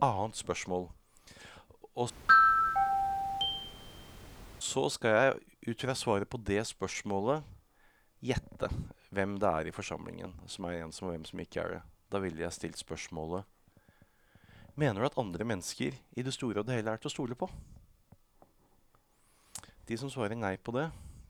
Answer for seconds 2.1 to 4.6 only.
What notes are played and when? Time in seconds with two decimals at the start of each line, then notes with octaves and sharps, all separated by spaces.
2.29 E6 G6
2.76 G5
3.41 G7